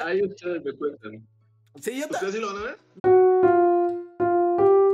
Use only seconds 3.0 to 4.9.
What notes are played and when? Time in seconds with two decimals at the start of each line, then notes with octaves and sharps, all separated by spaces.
3.04 F#4
3.43 F4
4.20 F4
4.58 G4